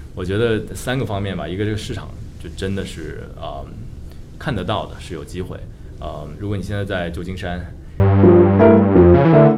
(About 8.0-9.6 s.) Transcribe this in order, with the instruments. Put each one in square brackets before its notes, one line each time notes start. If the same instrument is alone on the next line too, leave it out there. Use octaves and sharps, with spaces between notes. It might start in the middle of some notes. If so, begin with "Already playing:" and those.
Already playing: [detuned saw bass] G2
[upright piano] F3
A3 E4 A#4
[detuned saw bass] F2 [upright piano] F3
[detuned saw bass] C#3
E3
[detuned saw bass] D3 [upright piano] A3 E4 A#4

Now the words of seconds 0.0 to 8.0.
我觉得三个方面吧，一个这个市场就真的是啊、看得到的，是有机会。呃，如果你现在在旧金山，